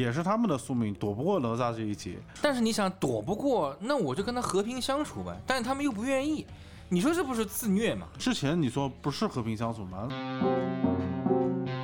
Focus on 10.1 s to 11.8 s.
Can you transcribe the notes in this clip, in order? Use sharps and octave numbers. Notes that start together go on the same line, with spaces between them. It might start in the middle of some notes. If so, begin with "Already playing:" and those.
Already playing: C3
F#3 C4 G4
F#2
F#3 C4 G4
C3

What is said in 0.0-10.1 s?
也是他们的宿命，躲不过哪吒这一劫。但是你想躲不过，那我就跟他和平相处呗。但是他们又不愿意，你说这不是自虐吗？之前你说不是和平相处吗？